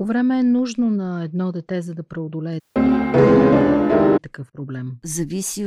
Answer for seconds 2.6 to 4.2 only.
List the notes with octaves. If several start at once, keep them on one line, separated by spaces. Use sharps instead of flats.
D2 C4
C#3 E3 G#3 B3
C4
C#4
C#2 D4
C3 D#3 G#3 E4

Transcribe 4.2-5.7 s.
такъв проблем? Зависи